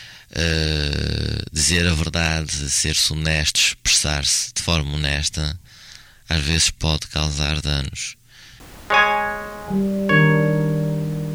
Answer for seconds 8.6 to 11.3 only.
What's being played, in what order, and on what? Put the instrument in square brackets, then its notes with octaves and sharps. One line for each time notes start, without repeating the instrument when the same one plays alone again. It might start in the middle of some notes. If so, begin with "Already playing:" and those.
[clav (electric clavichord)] G#3 C#5 G#5
[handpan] G3
[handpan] D#3 D4 A#4 [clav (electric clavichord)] C#5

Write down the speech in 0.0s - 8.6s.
Uh, dizer a verdade, ser-se honesto, expressar-se de forma honesta, às vezes pode causar danos.